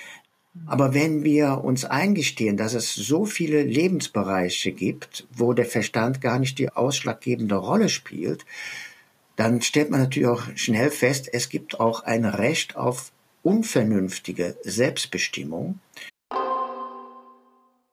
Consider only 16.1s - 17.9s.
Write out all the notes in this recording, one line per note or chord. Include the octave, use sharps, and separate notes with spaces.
B3 G4 C5